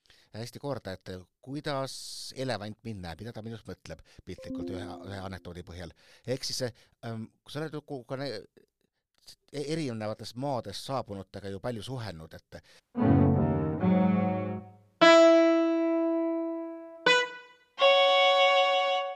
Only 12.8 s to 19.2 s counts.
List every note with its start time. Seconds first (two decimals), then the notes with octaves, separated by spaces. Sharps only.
12.98 F#1 F#2 A2 C#3 A3 B3
13.33 D#2
13.80 G#2 F#3
15.01 E4
17.06 B4
17.79 C#5 F#5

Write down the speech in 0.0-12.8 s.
hästi korda, et kuidas elevant mind näeb, mida ta minust mõtleb, piltlikult ühe, ühe anekdoodi põhjal. ehk siis ähm, kui sa oled nagu ka erinevatest maadest saabunutega ju palju suhelnud, et